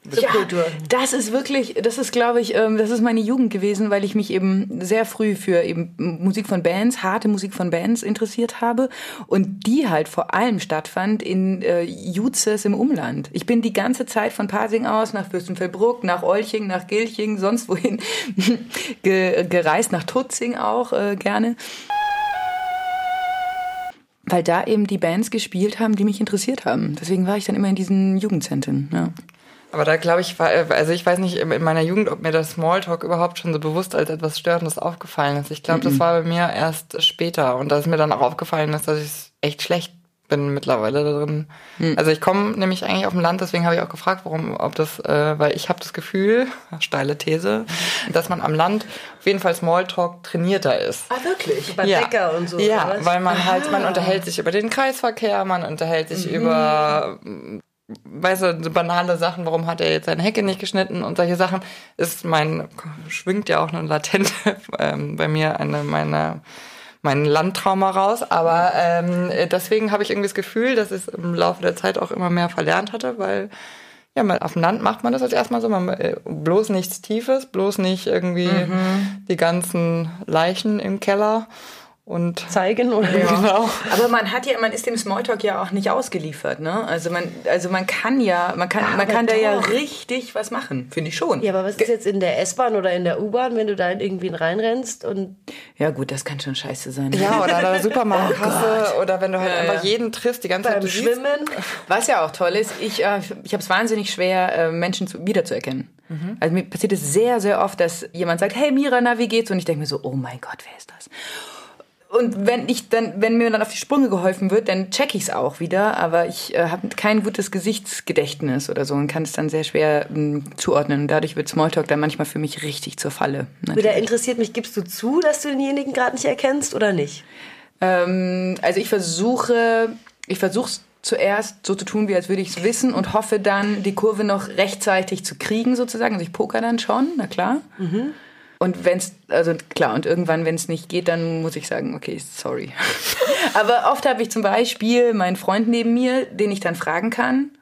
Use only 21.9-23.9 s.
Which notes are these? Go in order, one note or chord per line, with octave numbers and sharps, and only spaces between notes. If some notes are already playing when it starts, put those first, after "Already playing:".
Already playing: G#5
F#5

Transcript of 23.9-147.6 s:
weil da eben die Bands gespielt haben, die mich interessiert haben. Deswegen war ich dann immer in diesen Jugendzentren. Ja. Aber da glaube ich, also ich weiß nicht in meiner Jugend, ob mir das Smalltalk überhaupt schon so bewusst als etwas Störendes aufgefallen ist. Ich glaube, das war bei mir erst später und da ist mir dann auch aufgefallen, dass ich es echt schlecht bin mittlerweile darin. Hm. Also ich komme nämlich eigentlich auf dem Land, deswegen habe ich auch gefragt, warum, ob das, äh, weil ich habe das Gefühl, steile These, dass man am Land auf jeden Fall Smalltalk trainierter ist. Ah, wirklich? Bei Ja. Bäcker und so. Ja, oder weil man halt, man unterhält sich über den Kreisverkehr, man unterhält sich Mhm. über, weißt du, banale Sachen, warum hat er jetzt seine Hecke nicht geschnitten und solche Sachen, ist mein, schwingt ja auch eine latente, ähm, bei mir eine, meine, mein Landtrauma raus, aber ähm, deswegen habe ich irgendwie das Gefühl, dass ich es im Laufe der Zeit auch immer mehr verlernt hatte, weil ja, mal auf dem Land macht man das jetzt erstmal so, man, äh, bloß nichts Tiefes, bloß nicht irgendwie Mhm. die ganzen Leichen im Keller und Zeigen oder genau. Aber man hat ja, man ist dem Smalltalk ja auch nicht ausgeliefert, ne? Also man, also man kann ja, man kann, man kann da ja richtig was machen, finde ich schon. Ja, aber was ist jetzt in der S-Bahn oder in der U-Bahn, wenn du da in irgendwen reinrennst und Ja gut, das kann schon scheiße sein. Ja, oder an der Supermarktkasse oder wenn du halt einfach jeden triffst, die ganze Zeit beim du siehst- Schwimmen? Was ja auch toll ist, ich, äh, ich habe es wahnsinnig schwer, äh, Menschen zu, wiederzuerkennen. Also mir passiert es sehr, sehr oft, dass jemand sagt, hey Mira, na, wie geht's? Und ich denke mir so, oh mein Gott, wer ist das? Und wenn ich dann, wenn mir dann auf die Sprünge geholfen wird, dann check ich es auch wieder, aber ich äh, habe kein gutes Gesichtsgedächtnis oder so und kann es dann sehr schwer mh, zuordnen. Und dadurch wird Smalltalk dann manchmal für mich richtig zur Falle. Wieder interessiert mich, gibst du zu, dass du denjenigen gerade nicht erkennst oder nicht? Ähm, also ich versuche, ich versuche es zuerst so zu tun, wie als würde ich es wissen und hoffe dann, die Kurve noch rechtzeitig zu kriegen sozusagen. Also ich poker dann schon, na klar. Und wenn also klar, und irgendwann, wenn es nicht geht, dann muss ich sagen, okay, sorry. Aber oft habe ich zum Beispiel meinen Freund neben mir, den ich dann fragen kann